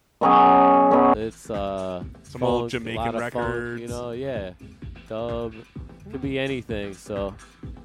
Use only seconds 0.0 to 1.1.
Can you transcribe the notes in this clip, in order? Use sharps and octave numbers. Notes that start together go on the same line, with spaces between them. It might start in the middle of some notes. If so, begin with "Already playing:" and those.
B2 F#3 C#4 G#4
B2 F#3 C#4 G#4